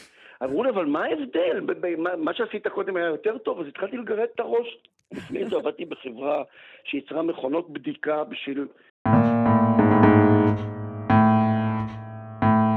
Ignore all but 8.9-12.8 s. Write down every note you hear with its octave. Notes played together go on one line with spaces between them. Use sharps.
A2
A#2
A2
G#2
A2
G#2
A2
A2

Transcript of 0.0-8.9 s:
אמרו לי, אבל מה ההבדל? מה, שעשית קודם היה יותר טוב, אז התחלתי לגרד את הראש. לפני זה עבדתי בחברה שייצרה מכונות בדיקה בשביל